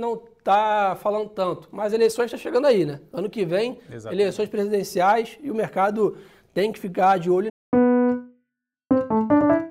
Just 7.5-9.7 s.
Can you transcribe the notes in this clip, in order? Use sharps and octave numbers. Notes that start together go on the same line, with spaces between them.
B3
C4
A3
D4
D4
E4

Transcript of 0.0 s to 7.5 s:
não está falando tanto. Mas eleições está chegando aí, né? Ano que vem, Exatamente. eleições presidenciais e o mercado tem que ficar de olho